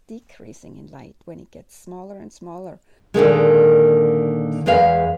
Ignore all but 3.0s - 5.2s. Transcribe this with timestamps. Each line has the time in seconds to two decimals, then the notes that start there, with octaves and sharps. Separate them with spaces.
3.14 A#2 D3 D#3 G#3
4.66 E2 G#3 B4 F5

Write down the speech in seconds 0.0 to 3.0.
decreasing in light, when it gets smaller and smaller